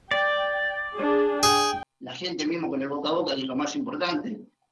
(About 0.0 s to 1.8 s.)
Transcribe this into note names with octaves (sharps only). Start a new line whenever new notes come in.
D5 G5
D4 G#4
G#4 G5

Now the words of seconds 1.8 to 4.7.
la gente mismo con el boca a boca, que es lo más importante